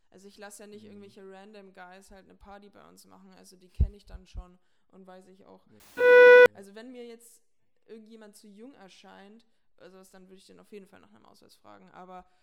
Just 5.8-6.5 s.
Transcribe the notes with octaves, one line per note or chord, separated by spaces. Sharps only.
B4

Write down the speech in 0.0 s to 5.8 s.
Also ich lasse ja nicht Mhm. irgendwelche random Guys halt eine Party bei uns machen. Also die kenne ich dann schon und weiß ich auch. Ja.